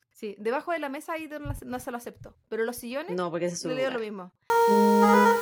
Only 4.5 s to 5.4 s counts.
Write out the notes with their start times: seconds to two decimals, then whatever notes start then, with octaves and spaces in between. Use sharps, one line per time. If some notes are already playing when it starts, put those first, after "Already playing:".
Already playing: A#4
4.69 G#3
5.02 G#4
5.08 A#4
5.13 B4
5.24 A#4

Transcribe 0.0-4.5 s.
Sí, debajo de la mesa ahí no, no se lo aceptó. Pero los sillones No, porque ese es su le dio lo mismo.